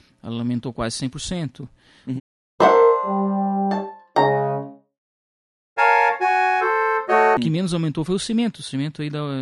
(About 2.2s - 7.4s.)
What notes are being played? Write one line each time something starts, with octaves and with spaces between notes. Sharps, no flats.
D4 A#4 C5 E5 F#5
G3
A5
C#3 G#3 C#4 A#5
A#4 C#5 F5 G#5 A5
F#4 G#5
A4 C5
A3 F#4 C#5 D#5